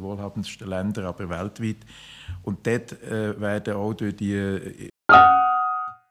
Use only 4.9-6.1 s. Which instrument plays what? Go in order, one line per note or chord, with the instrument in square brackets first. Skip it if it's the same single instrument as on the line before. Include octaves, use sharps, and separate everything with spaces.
[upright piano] F#5 D#6 F6